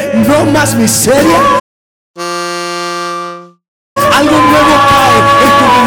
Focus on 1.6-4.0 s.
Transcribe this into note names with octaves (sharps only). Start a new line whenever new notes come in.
F3 D6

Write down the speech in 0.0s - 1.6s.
no más miseria.